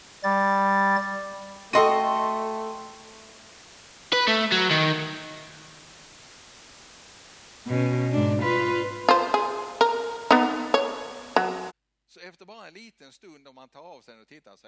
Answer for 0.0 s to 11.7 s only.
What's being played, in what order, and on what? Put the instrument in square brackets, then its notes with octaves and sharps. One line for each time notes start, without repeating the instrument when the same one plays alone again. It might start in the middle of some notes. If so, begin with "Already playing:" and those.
[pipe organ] G3 A6
[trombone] A3 [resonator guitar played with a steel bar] F#4 D#5 G5 [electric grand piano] A4 C6 D#7
[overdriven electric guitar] B4
A3
F#3
D#3
[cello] B2 C#4
G#2 D4
F4 B4
[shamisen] F4 C5
G#4
A#4
B3 D#4
C#5
F#3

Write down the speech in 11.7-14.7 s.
så efter bara en liten stund om man tar av sig den och tittar så